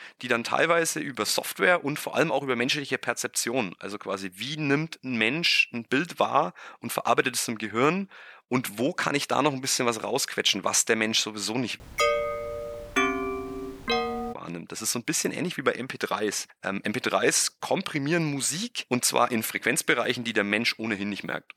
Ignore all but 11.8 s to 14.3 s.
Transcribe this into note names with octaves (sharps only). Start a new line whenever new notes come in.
A#4 D5 D#6 C7 C#7
C4 C#4 G4 D6 D7
A#3 A#4 F#5